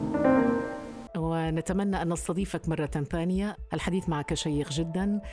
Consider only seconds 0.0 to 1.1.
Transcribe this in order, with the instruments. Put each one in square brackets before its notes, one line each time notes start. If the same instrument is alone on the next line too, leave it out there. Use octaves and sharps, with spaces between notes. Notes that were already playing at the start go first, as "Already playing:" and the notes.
Already playing: [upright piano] D2 C3 D#3 A3
[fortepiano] D4
C4
A#3